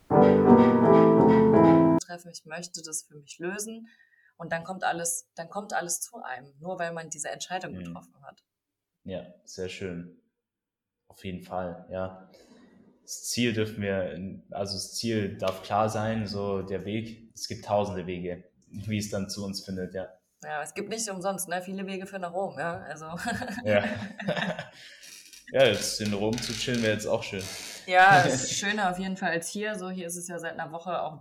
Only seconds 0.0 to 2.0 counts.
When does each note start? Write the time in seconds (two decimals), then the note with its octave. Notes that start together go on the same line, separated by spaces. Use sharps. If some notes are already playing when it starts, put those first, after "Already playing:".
0.10 F#2 D3 G3 B3
0.45 A#2 F#3 B3 D#4 G4
0.81 E3 A3 C4 E4 G4
1.17 F2 C#3 F#3 A3 C4
1.52 G#2 E3 G#3 C4 E4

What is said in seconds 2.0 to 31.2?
treffen. Ich möchte das für mich lösen. Und dann kommt alles, dann kommt alles zu einem, nur weil man diese Entscheidung mhm. getroffen hat. Ja, sehr schön. Auf jeden Fall, ja. Das Ziel dürfen wir, also das Ziel darf klar sein, so der Weg. Es gibt tausende Wege, wie es dann zu uns findet, ja. Ja, es gibt nicht umsonst, ne? Viele Wege führen nach Rom, ja. Also. Ja. ja, jetzt in Rom zu chillen wäre jetzt auch schön. Ja, ist schöner auf jeden Fall als hier. So, hier ist es ja seit einer Woche auch